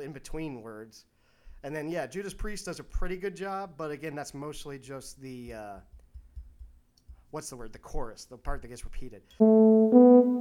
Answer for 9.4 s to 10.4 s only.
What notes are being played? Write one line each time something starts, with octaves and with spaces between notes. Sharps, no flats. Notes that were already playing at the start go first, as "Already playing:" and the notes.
Already playing: A3
B3